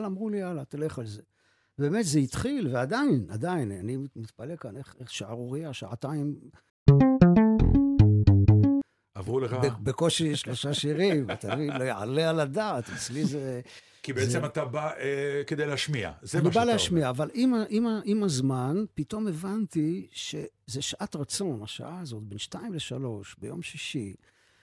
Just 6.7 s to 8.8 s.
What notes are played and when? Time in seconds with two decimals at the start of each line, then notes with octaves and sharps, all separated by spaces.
6.88 C#3
7.00 C4
7.21 F3
7.36 A3
7.59 E1
7.75 C#4
7.99 G#2
8.27 G2
8.48 G#2
8.63 C#4